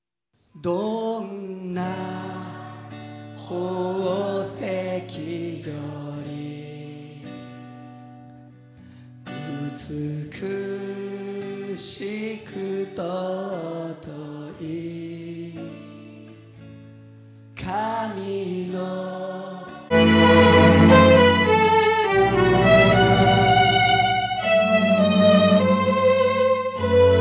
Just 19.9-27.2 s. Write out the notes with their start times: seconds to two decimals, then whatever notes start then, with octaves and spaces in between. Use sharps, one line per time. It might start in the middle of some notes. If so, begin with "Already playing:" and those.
Already playing: F#2 E3 A3 B4
20.89 C5
21.18 B4
21.48 A4
22.07 B1 A2 E3 G3 G4
22.36 F#4
22.66 E5
22.95 F#5
24.42 G2 F#3 A3 E5
25.01 D#5
25.60 C5
26.78 F#2 F#3 A3 B4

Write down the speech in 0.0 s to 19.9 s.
どんな宝石より美しく尊い。神の